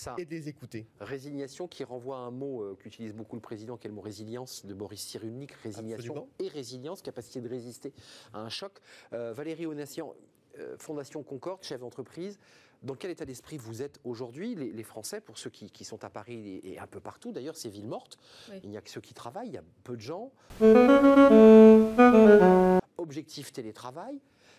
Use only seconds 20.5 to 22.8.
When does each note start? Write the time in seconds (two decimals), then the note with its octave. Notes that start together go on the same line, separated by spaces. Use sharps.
20.61 A3
20.74 B3
20.88 C#4
21.03 C#4
21.16 C#4
21.30 A3
21.98 B3
22.13 A3
22.26 G#3
22.40 F#3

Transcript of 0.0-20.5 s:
et de les écouter. Résignation qui renvoie à un mot euh, qu'utilise beaucoup le président, qui est le mot résilience de Boris Cyrulnik. Résiliation et résilience, capacité de résister à un choc. Valérie Onassian, Fondation Concorde, chef d'entreprise. Dans quel état d'esprit vous êtes aujourd'hui, les, Français, pour ceux qui, sont à Paris et, un peu partout D'ailleurs, c'est ville morte. Il n'y a que ceux qui travaillent, il y a peu de gens.